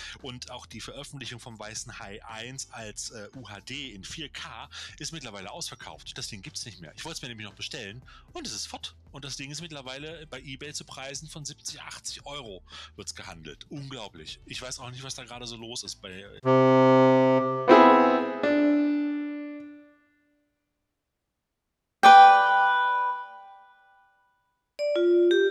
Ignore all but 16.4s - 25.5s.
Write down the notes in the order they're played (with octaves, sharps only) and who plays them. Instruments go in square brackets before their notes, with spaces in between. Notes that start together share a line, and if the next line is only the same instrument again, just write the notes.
[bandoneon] C3
[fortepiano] B3 C4 E4 G#4
D4
[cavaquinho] B4 D5 G5
[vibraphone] D5
F4
G4